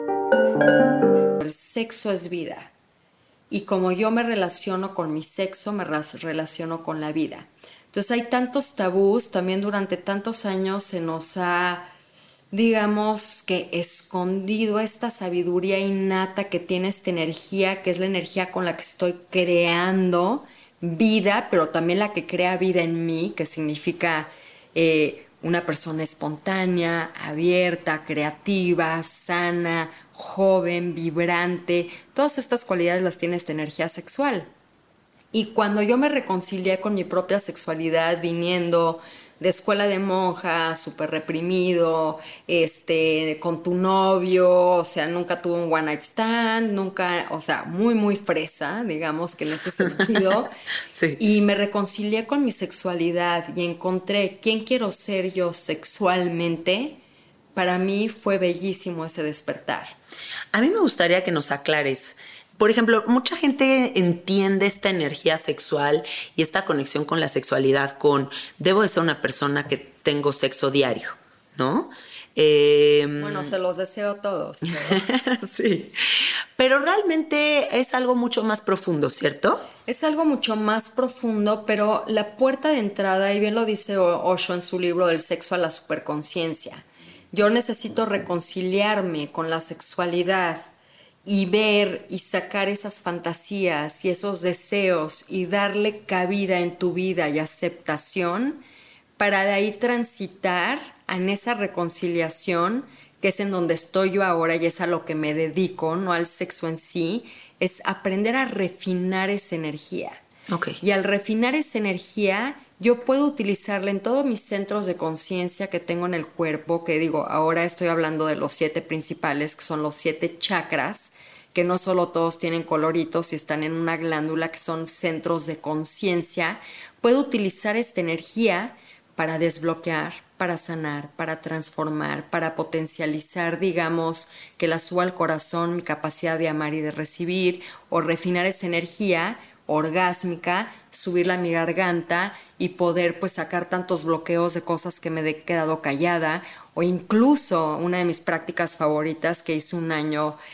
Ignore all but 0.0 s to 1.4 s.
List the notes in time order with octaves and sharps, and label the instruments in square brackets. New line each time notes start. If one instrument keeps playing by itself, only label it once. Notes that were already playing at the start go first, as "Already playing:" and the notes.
Already playing: [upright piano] D4 A#4
G4
[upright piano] A3 [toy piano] C5
[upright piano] D3
[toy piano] D5
C5
[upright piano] C4
[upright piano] G3 [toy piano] A#4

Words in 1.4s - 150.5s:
El sexo es vida y como yo me relaciono con mi sexo, me relaciono con la vida. Entonces hay tantos tabús, también durante tantos años se nos ha, digamos que escondido esta sabiduría innata que tiene esta energía, que es la energía con la que estoy creando vida, pero también la que crea vida en mí, que significa eh, una persona espontánea, abierta, creativa, sana, joven, vibrante, todas estas cualidades las tiene esta energía sexual. Y cuando yo me reconcilié con mi propia sexualidad viniendo de escuela de monja, súper reprimido, este, con tu novio, o sea, nunca tuve un one night stand, nunca, o sea, muy, muy fresa, digamos que en ese sentido. sí. Y me reconcilié con mi sexualidad y encontré quién quiero ser yo sexualmente. Para mí fue bellísimo ese despertar. A mí me gustaría que nos aclares. Por ejemplo, mucha gente entiende esta energía sexual y esta conexión con la sexualidad con debo de ser una persona que tengo sexo diario, ¿no? Em, bueno, se los deseo a todos. sí, pero realmente es algo mucho más profundo, ¿cierto? Es algo mucho más profundo, pero la puerta de entrada, y bien lo dice Osho en su libro del sexo a la superconciencia, yo necesito reconciliarme con la sexualidad y ver y sacar esas fantasías y esos deseos y darle cabida en tu vida y aceptación para de ahí transitar en esa reconciliación que es en donde estoy yo ahora y es a lo que me dedico, no al sexo en sí, es aprender a refinar esa energía. Y al refinar esa energía, yo puedo utilizarla en todos mis centros de conciencia que tengo en el cuerpo, que digo, ahora estoy hablando de los siete principales, que son los siete chakras, que no solo todos tienen coloritos y están en una glándula, que son centros de conciencia. Puedo utilizar esta energía para desbloquear, para sanar, para transformar, para potencializar, digamos, que la suba al corazón mi capacidad de amar y de recibir, o refinar esa energía orgásmica, subirla a mi garganta y poder pues sacar tantos bloqueos de cosas que me he quedado callada o incluso una de mis prácticas favoritas que hice un año,